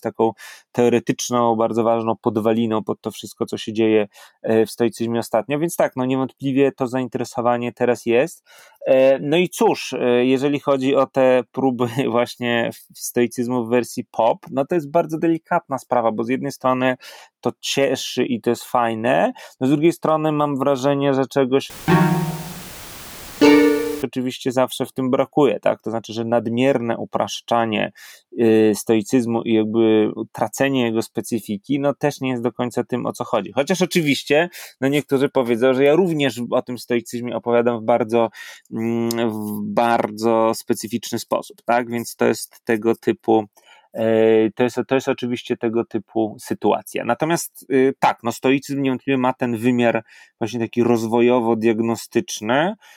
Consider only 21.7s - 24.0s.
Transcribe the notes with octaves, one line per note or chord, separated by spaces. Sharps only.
D#3 F3 F#3
D4 A4 A#4